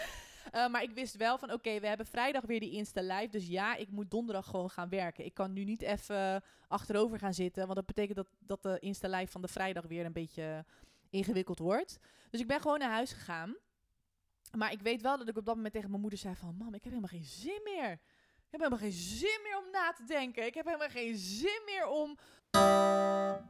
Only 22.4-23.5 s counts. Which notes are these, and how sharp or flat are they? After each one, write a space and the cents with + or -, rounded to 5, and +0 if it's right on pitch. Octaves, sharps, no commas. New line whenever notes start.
G3 +0 E4 -10 D#6 +0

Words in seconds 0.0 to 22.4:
uh, maar ik wist wel van... Oké, we hebben vrijdag weer die Insta Live. Dus ja, ik moet donderdag gewoon gaan werken. Ik kan nu niet even achterover gaan zitten. Want dat betekent dat, dat de Insta Live van de vrijdag weer een beetje ingewikkeld wordt. Dus ik ben gewoon naar huis gegaan. Maar ik weet wel dat ik op dat moment tegen mijn moeder zei van... Mam, ik heb helemaal geen zin meer. Ik heb helemaal geen zin meer om na te denken. Ik heb helemaal geen zin meer om